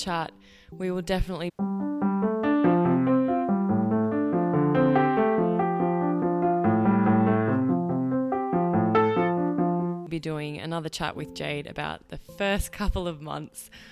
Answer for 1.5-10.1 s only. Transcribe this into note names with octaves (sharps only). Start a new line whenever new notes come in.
G3
D4
G3
A3
D4
F3
C3
C4
F4
G3
A2
A3
D4
F3
D3
C4
G4
A3
F3
G4
F3
D4
F3
F4
A2
G3
A2
A3
C3
F3
C3
C4
G4
F3
A2
A4
F3
D4
F3
F4